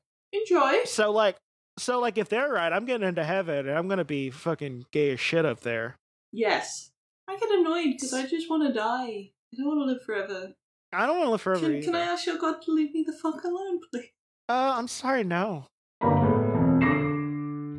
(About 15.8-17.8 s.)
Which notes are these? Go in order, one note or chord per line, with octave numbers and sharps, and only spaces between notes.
G1 G2 A#3 D5 A#5 B5
A2 G#3 B3
E1 F2
D3 D6 A#6 C7 E7